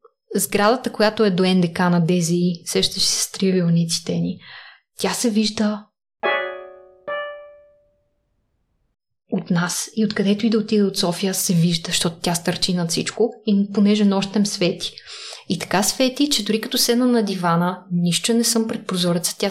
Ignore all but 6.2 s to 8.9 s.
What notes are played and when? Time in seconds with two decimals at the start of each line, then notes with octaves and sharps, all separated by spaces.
6.23 F#4 G#4 C#5 D5 E5 G#5
7.08 D5